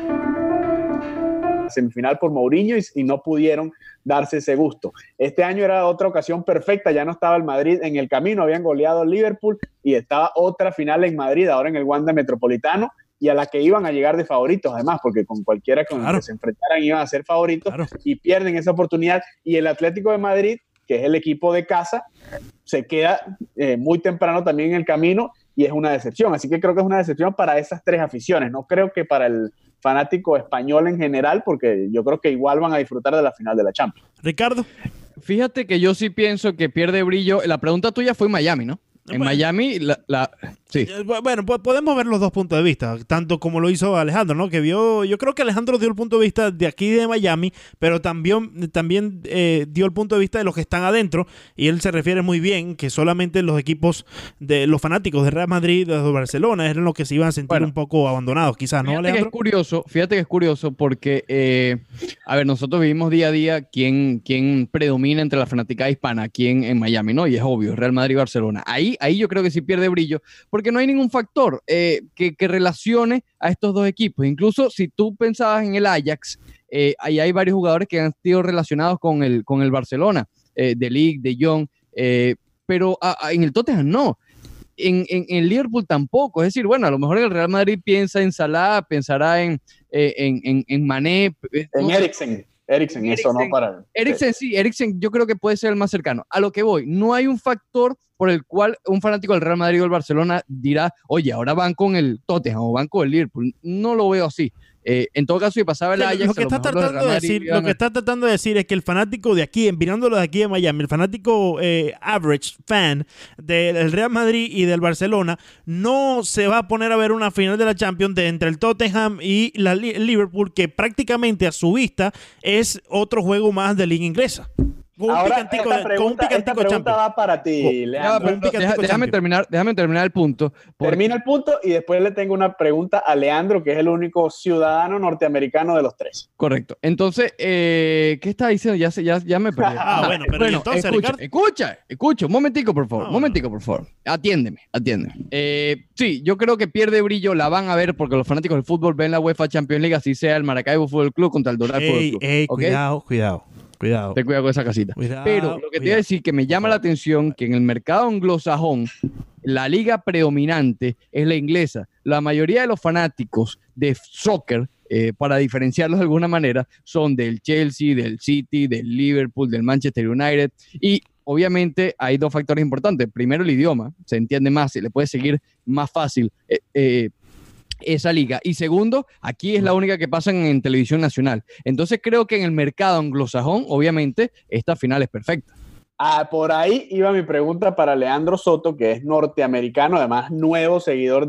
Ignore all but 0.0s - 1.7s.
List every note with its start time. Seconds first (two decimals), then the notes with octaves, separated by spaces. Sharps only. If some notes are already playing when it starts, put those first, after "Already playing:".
Already playing: E4
0.09 D4
0.22 D4
0.36 E4
0.50 F4
0.63 E4
0.76 E4
0.89 D4
1.16 E4
1.43 F4